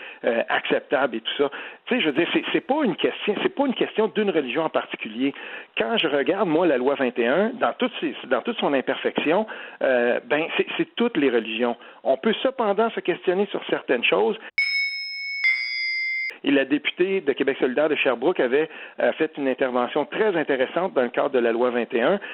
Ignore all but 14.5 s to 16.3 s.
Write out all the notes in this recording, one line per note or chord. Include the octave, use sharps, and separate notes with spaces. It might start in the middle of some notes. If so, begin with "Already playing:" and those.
C#7
C7